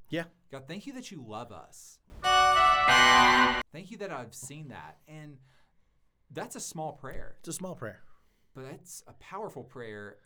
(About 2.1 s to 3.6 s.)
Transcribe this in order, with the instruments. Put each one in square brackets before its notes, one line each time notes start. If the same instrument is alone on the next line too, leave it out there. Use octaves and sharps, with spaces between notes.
[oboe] F#4 [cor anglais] D5 [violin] F#5
[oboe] E5
[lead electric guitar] B2 [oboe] G5 [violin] C6 F#6